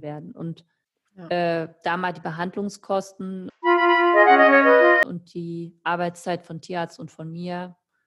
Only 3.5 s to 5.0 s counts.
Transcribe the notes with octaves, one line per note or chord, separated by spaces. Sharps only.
F4 B5
B5
F4
B5
F4
G#4 D#5
C#4 F#5
D#5
C#4 C#5
B4 D#5
F4